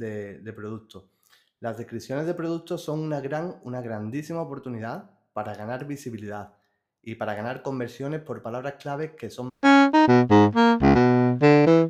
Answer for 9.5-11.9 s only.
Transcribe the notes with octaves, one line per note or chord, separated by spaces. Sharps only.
C#4
D#4
B2
G#2
A#3
C#2
B2
D3
E3